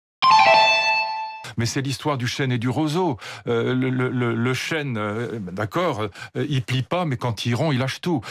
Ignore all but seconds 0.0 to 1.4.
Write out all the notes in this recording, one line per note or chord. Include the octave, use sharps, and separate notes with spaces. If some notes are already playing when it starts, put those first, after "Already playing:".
C6
A5
G5
E5
A5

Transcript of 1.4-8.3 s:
Mais c'est l'histoire du chêne et du roseau. le, le, le, chêne, d'accord, il plie pas, mais quand il rompt, il lâche tout.